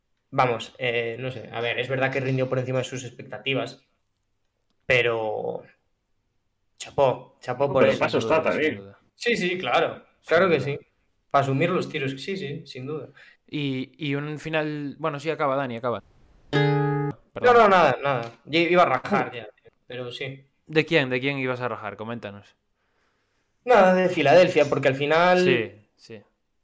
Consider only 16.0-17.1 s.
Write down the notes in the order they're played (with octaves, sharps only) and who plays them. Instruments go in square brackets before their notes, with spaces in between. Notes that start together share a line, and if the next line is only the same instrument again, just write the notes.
[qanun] D3 G#4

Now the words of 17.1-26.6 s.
No, Perdón. no, nada, nada. Yo iba a rajar ya, pero sí. ¿De quién? ¿De quién ibas a rajar? Coméntanos. Nada de Filadelfia, porque al final Sí, sí.